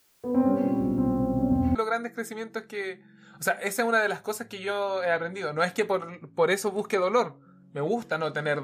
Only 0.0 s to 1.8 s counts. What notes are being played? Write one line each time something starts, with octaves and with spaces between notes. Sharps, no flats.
B3
C4
G3 C#4
A#2
B1
B1 C4
B1
B1
C#4
E1 C4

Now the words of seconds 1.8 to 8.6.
los grandes crecimientos que... O sea, esa es una de las cosas que yo he aprendido. No es que por, por eso busque dolor. Me gusta no tener